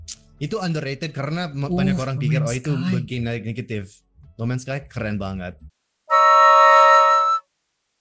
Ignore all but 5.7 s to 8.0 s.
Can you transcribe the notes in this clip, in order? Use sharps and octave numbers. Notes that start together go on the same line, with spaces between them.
C#5 D#5 A#5 C#6 E6